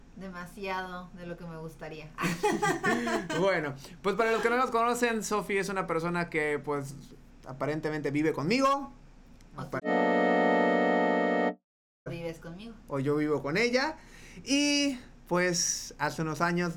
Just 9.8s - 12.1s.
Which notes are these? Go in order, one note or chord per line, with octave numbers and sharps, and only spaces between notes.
F#3 A#3 B3 D4 A4 D#5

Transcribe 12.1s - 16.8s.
vives conmigo. O yo vivo con ella. Y pues hace unos años